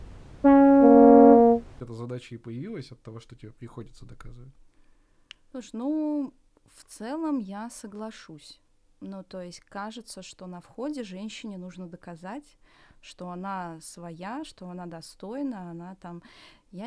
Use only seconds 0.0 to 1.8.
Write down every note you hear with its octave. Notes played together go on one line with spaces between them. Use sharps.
C#4
A#3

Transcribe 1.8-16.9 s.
эта задача и появилась от того, что тебе приходится доказывать. Слушай, ну, в целом я соглашусь. Ну, то есть кажется, что на входе женщине нужно доказать, что она своя, что она достойна, она там, я